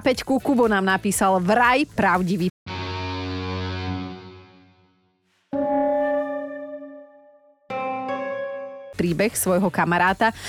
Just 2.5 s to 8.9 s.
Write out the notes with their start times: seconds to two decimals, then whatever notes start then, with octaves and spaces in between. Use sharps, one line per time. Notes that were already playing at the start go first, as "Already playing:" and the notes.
2.67 F#2 F#3
5.53 C#4 D5
7.70 C4
8.08 C#5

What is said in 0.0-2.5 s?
peťku. Kubo nám napísal vraj pravdivý